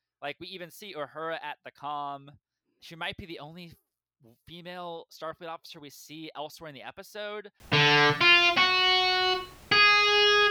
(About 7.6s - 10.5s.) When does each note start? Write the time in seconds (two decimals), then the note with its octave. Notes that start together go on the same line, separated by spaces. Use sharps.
7.73 D3
8.21 F4
8.57 F#4
9.72 G#4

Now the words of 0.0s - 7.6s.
like we even see Uhura at the com. She might be the only female Starfleet officer we see elsewhere in the episode.